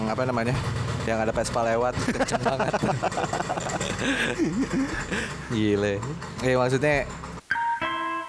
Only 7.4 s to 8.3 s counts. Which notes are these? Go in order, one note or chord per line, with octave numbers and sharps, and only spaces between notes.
A#5 G6
E4 E5 C6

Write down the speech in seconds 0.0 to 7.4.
yang apa namanya, yang ada Vespa lewat kenceng banget. Gile. Eh maksudnya